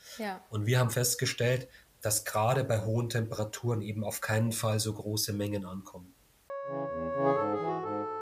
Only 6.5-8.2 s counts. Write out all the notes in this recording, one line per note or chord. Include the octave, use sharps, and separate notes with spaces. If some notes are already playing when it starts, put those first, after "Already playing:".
Already playing: C#5
C#3 E3
E2
C#3 E3
G#4
G#2 A4
G#4
E3
F#4
G#2 A4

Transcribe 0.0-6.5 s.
Ja. Und wir haben festgestellt, dass gerade bei hohen Temperaturen eben auf keinen Fall so große Mengen ankommen.